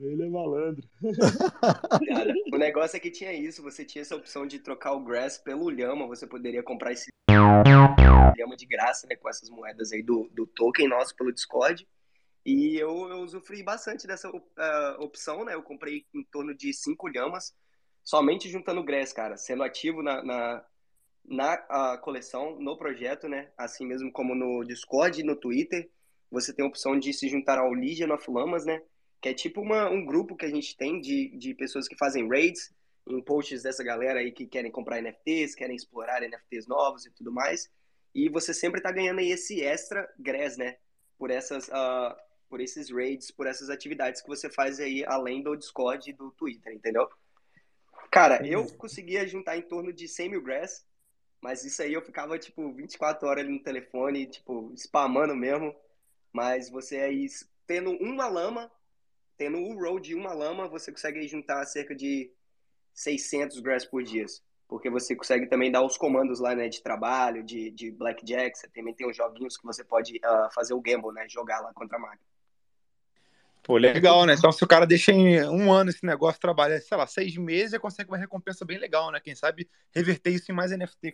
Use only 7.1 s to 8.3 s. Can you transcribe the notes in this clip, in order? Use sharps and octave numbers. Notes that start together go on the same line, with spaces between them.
G#2
C#3
C2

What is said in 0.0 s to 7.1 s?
Ele é malandro. Cara, o negócio é que tinha isso, você tinha essa opção de trocar o grass pelo lhama, você poderia comprar esse